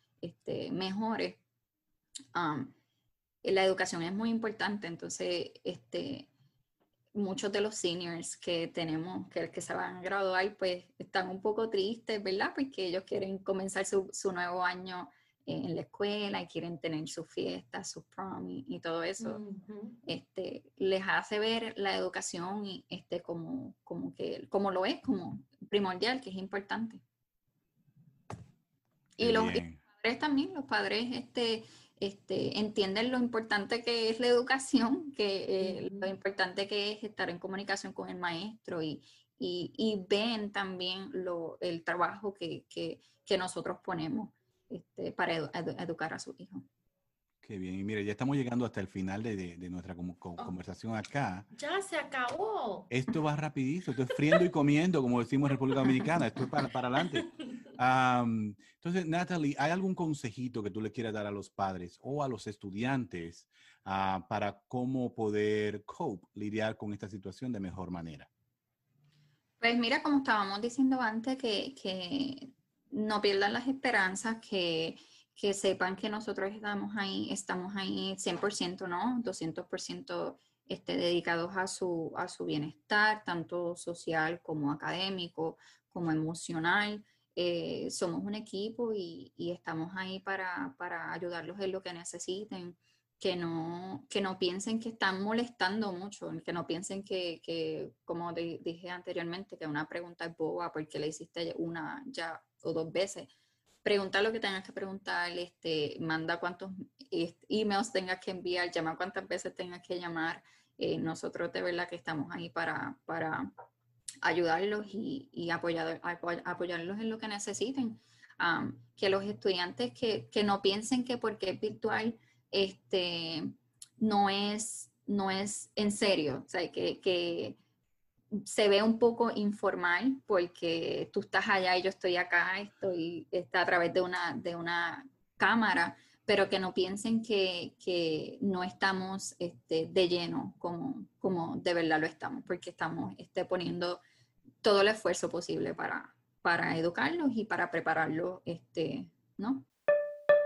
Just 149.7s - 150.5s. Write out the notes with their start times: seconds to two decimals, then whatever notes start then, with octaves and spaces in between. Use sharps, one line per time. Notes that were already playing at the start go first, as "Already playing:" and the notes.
149.88 D5
150.29 D5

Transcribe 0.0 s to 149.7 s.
este, mejore. Um, la educación es muy importante, entonces, este, muchos de los seniors que tenemos, que, que se van a graduar, pues están un poco tristes, ¿verdad? Porque ellos quieren comenzar su, su nuevo año en la escuela y quieren tener sus fiestas, sus prom y, todo eso, este, les hace ver la educación y, este, como, como, que, como lo es, como primordial, que es importante. Y los, padres también, los padres este, este, entienden lo importante que es la educación, que eh, lo importante que es estar en comunicación con el maestro y, y, ven también lo, el trabajo que, que, que nosotros ponemos este, para educar a su hijo. Qué bien. Y mire, ya estamos llegando hasta el final de, de, nuestra oh. conversación acá. Ya se acabó. Esto va rapidito. Esto es friendo y comiendo, como decimos en República Dominicana. Esto es para, para adelante. entonces, Natalie, ¿hay algún consejito que tú le quieras dar a los padres o a los estudiantes ah, para cómo poder cope, lidiar con esta situación de mejor manera? Pues mira, como estábamos diciendo antes, que, que no pierdan las esperanzas, que, sepan que nosotros estamos ahí, estamos ahí 100%, ¿no? 200% este, dedicados a su, a su bienestar, tanto social como académico, como emocional. Eh, somos un equipo y, estamos ahí para, ayudarlos en lo que necesiten. Que no, que no piensen que están molestando mucho, que no piensen que, como dije anteriormente, que una pregunta es boba porque le hiciste una ya o dos veces. Pregunta lo que tengas que preguntar, este, manda cuántos emails tengas que enviar, llama cuántas veces tengas que llamar. Eh, nosotros de verdad que estamos ahí para, para ayudarlos y, y apoyar, apoyarlos en lo que necesiten. que los estudiantes que, que, no piensen que porque es virtual este, no, es, no es en serio, o sea, que, que se ve un poco informal porque tú estás allá y yo estoy acá, estoy está a través de una, de una cámara, pero que no piensen que, no estamos este, de lleno como, como de verdad lo estamos, porque estamos este, poniendo todo el esfuerzo posible para, para educarlos y para prepararlos este, ¿no?